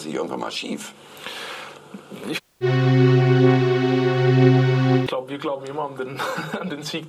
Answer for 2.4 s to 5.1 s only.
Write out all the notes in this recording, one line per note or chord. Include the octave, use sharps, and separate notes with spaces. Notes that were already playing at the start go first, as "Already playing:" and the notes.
C3 F#4